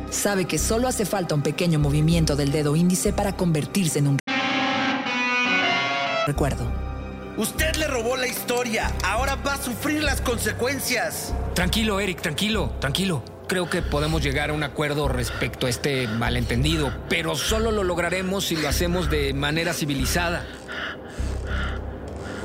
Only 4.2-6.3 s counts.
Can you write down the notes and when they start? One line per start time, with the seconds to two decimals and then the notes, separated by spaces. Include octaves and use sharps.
4.28 C4 C#4
5.06 B3
5.46 C#4 F#5
5.62 C#5 F5
6.07 E5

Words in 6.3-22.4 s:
recuerdo. Usted le robó la historia. Ahora va a sufrir las consecuencias. Tranquilo, Eric, tranquilo, tranquilo. Creo que podemos llegar a un acuerdo respecto a este malentendido, pero solo lo lograremos si lo hacemos de manera civilizada.